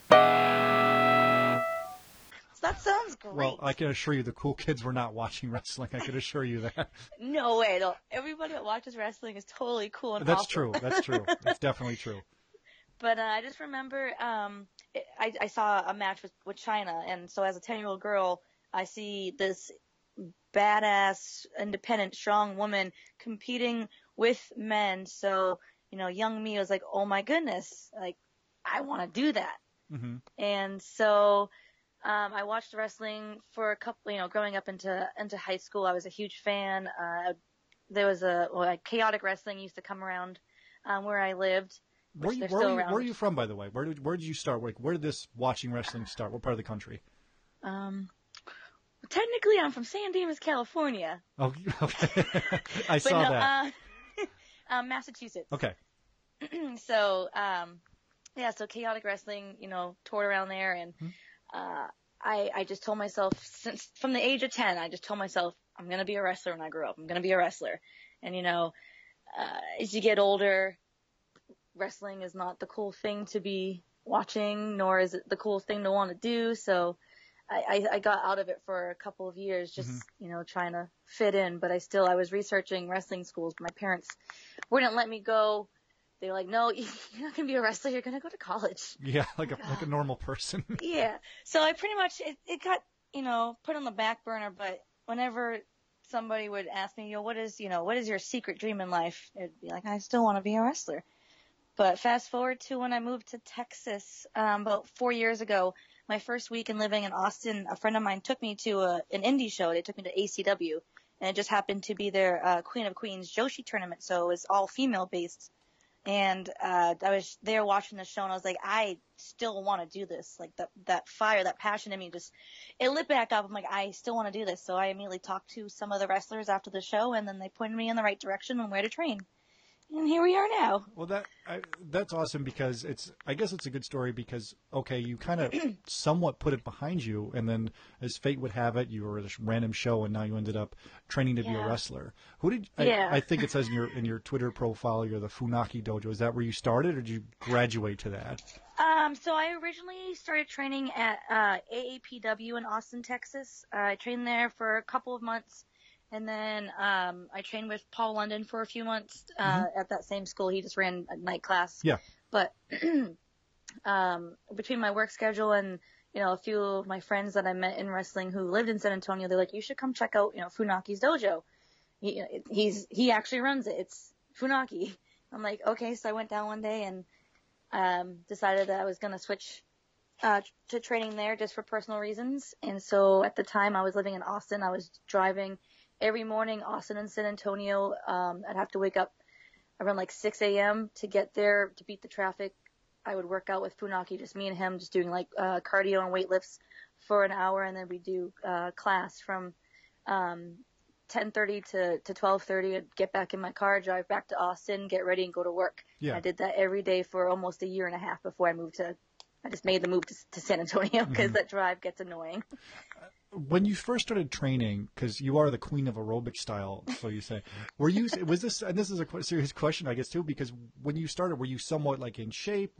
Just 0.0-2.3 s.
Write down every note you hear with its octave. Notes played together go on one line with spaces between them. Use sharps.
B2 G#4 D#5 E5 F#5 D6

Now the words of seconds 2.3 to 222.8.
that sounds great. Well, I can assure you the cool kids were not watching wrestling. I can assure you that. no way, though. Everybody that watches wrestling is totally cool and That's awesome. true. That's true. That's definitely true. But uh, I just remember um, I, I saw a match with, with Chyna, and so as a 10 year old girl, I see this badass, independent, strong woman competing with men. So, you know, young me was like, oh my goodness, like, I want to do that. hmm And so, um, I watched wrestling for a couple, you know, growing up into, into high school. I was a huge fan. Uh, there was a well, like chaotic wrestling used to come around um, where I lived. Where, you, where, are you, where are you from, by the way? Where did, where did you start? Like, where did this watching wrestling start? What part of the country? Um, technically, I'm from San Dimas, California, Oh, okay. I saw no, that. Uh, um, Massachusetts. okay. so um yeah so chaotic wrestling you know toured around there and uh i i just told myself since from the age of 10 i just told myself i'm going to be a wrestler when i grow up i'm going to be a wrestler and you know uh as you get older wrestling is not the cool thing to be watching nor is it the cool thing to want to do so I, I, I got out of it for a couple of years, just mm-hmm. you know, trying to fit in. But I still, I was researching wrestling schools. But my parents wouldn't let me go. They were like, "No, you're not gonna be a wrestler. You're gonna go to college." Yeah, like a like a normal person. yeah. So I pretty much it, it got you know put on the back burner. But whenever somebody would ask me, "Yo, what is you know what is your secret dream in life?" It'd be like, "I still want to be a wrestler." But fast forward to when I moved to Texas um, about four years ago. My first week in living in Austin, a friend of mine took me to a, an indie show. They took me to ACW, and it just happened to be their uh, Queen of Queens Joshi tournament, so it was all female based. And uh, I was there watching the show, and I was like, I still want to do this. Like that that fire, that passion in me, just it lit back up. I'm like, I still want to do this. So I immediately talked to some of the wrestlers after the show, and then they pointed me in the right direction on where to train. And here we are now. Well, that I, that's awesome because it's. I guess it's a good story because okay, you kind of somewhat put it behind you, and then as fate would have it, you were at a random show, and now you ended up training to be a wrestler. Who did? I, Yeah. I think it says in your in your Twitter profile you're the Funaki Dojo. Is that where you started, or did you graduate to that? Um, so I originally started training at uh, AAPW in Austin, Texas. Uh, I trained there for a couple of months, and then um, I trained with Paul London for a few months uh, at that same school. He just ran a night class. Yeah. But um, between my work schedule and you know a few of my friends that I met in wrestling who lived in San Antonio, they're like, you should come check out you know Funaki's dojo. He, he's he actually runs it. It's Funaki. I'm like, okay. So I went down one day and um, decided that I was going to switch uh, to training there just for personal reasons. And so at the time I was living in Austin. I was driving every morning, Austin and San Antonio. Um, I'd have to wake up around like 6 a.m. to get there to beat the traffic. I would work out with Funaki, just me and him, just doing like uh, cardio and weight lifts for an hour, and then we do uh, class from um, 10:30 to to 12:30. I'd get back in my car, drive back to Austin, get ready, and go to work. Yeah. I did that every day for almost a year and a half before I moved to. I just made the move to, to San Antonio because that drive gets annoying. When you first started training, because you are the queen of aerobic style, so you say, were you? Was this? And this is a serious question, I guess, too, because when you started, were you somewhat like in shape?